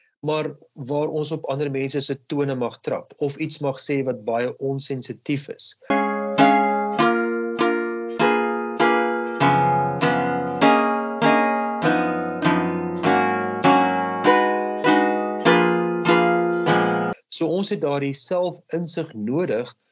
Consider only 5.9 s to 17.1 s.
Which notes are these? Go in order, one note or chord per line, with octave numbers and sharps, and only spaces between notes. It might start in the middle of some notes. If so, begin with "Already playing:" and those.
Already playing: G#3 C#4 G#4 C#5 F5
G#3 C#4 G#4 C#5 F5
A#3 F4 A#4
A#3 F4 A#4
A#3 F4 G#4 B4
A#3 F4 G#4 B4
F#2 C#3 F3 B3
F#2 C#3 F3 B3
A#3 C#4 G#4 D#5
A#3 C#4 G#4 D#5
F#2 F3 B3 D#4
F#2 F3 B3 D#4
G#2 F#3 A#3 C#4 F#4
G#2 F#3 A#3 C#4 F#4
G#3 D#4 F#4 B4
G#3 D#4 F#4 B4
F3 A#3 F4 G#4 B4
F3 A#3 F4 G#4 B4
A#2 F3 G#3 B3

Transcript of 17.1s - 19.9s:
So ons het daardie selfinsig nodig